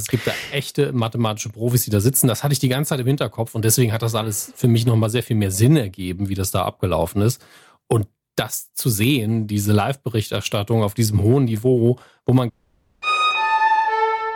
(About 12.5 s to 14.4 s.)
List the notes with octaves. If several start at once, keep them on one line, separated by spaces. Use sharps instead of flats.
D#6
A5
A4